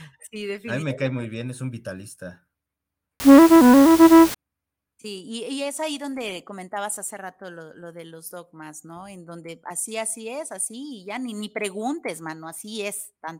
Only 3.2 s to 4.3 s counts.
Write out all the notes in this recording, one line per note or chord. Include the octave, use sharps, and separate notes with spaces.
C#4
E4
E4
B3
C#4
E4
E4
E4